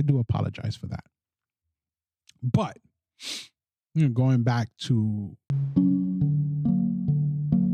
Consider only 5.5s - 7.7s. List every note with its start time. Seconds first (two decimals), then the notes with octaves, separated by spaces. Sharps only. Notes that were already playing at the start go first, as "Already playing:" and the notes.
Already playing: C#3
5.76 F#3 C#4
6.21 D3
6.65 F#3 A#3
7.08 D3
7.52 F#3 A#3